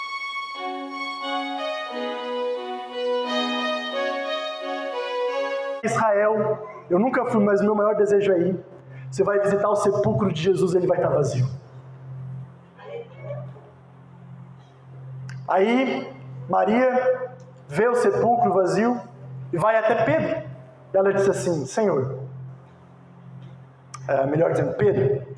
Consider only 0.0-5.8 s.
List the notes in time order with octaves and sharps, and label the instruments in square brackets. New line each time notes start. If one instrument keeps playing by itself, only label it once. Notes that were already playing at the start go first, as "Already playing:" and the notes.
Already playing: [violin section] C#6
C#4 F#4
C#6
C#4 G#4 F#5
D#5
B3 D#4 G#4 B4
B3 F#4
B4
B3 D#4 G#4 D#5
D#5
C#4 F#4 C#5
D#5
C#4 F#4 C#5
B4
C#4 G#4 C#5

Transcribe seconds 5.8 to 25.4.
Israel, eu nunca fui, mas meu maior desejo é ir. Você vai visitar o sepulcro de Jesus, ele vai estar vazio. Aí Maria vê o sepulcro vazio e vai até Pedro. E ela disse assim: Senhor, é, melhor dizendo, Pedro,